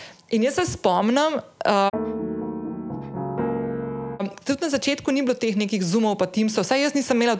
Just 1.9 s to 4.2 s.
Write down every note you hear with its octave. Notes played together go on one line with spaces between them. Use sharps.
D#2 A3
D#3 F#3
D#2
D#3 F#3
C#2
C#3 F#3
C#2 A#3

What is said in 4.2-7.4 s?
tudi na začetku ni bilo teh nekih zoomov, pa timsov, vsaj jaz nisem imela v